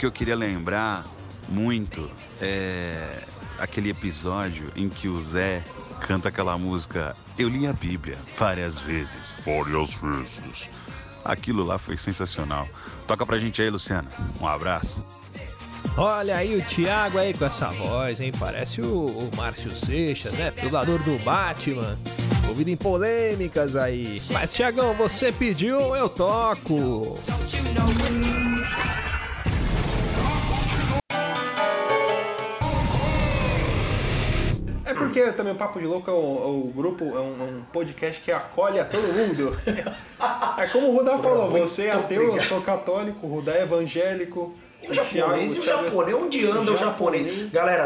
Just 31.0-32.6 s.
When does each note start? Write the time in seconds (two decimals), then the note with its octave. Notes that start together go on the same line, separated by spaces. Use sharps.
31.10 E3 B3 D4 G5
31.35 B3
31.57 F#3 G#3 B3 D4
31.89 A4 C#5 G5
32.08 G#3 E5
32.38 A3